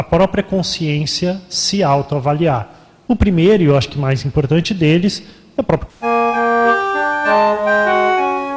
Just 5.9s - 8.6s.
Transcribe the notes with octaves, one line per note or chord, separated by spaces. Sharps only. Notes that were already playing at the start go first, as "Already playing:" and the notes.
A#3 G#5
A#3 G5
G4
D4
G#3 A5
G#3
G5
F#4 F#5
C#4 G#5